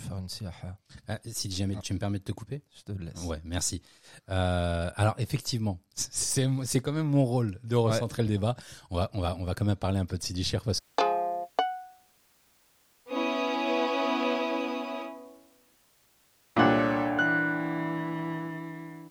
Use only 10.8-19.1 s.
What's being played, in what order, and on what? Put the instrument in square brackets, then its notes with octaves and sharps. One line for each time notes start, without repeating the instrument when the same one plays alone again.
[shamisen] F3 G#3
F#5
[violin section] B3 C#4 E4 D#6
[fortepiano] C2 A#2 [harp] D4 F#5 [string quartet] A4 C#5
[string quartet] E3 [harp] F#6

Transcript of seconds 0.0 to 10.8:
faire une siaha. Ah, Si jamais tu me permets de te couper Je te laisse. Ouais, merci. Euh, alors effectivement, c'est c'est quand même mon rôle de recentrer le débat. On va on va on va quand même parler un peu de Sidi Cher parce